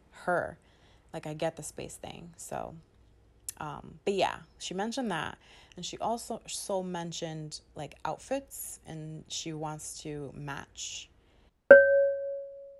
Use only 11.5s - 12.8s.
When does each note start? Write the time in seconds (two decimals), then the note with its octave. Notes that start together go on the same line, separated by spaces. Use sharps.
11.71 C#5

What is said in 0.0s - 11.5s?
her, Like I get the space thing. So um, but yeah, she mentioned that. And she also so mentioned like outfits and she wants to match